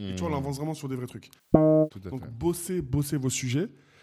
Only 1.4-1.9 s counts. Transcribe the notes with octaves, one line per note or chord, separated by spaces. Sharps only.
D#3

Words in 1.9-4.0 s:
Donc, bossez, bossez vos sujets